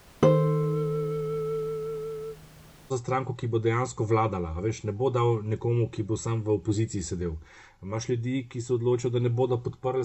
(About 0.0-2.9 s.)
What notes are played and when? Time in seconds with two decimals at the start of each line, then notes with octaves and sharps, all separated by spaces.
0.23 D#3 A4 C5